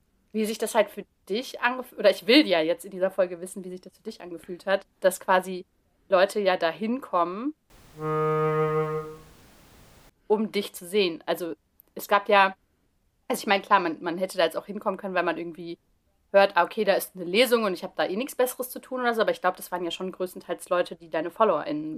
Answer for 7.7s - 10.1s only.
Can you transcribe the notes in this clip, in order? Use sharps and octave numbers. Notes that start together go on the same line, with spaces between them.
D#3